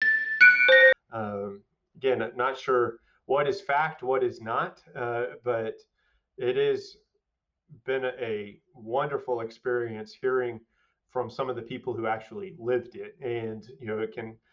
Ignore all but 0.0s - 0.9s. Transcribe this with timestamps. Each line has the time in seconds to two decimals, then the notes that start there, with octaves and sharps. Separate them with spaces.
0.02 A6
0.41 F#6 C#7 D7
0.69 C5 A#6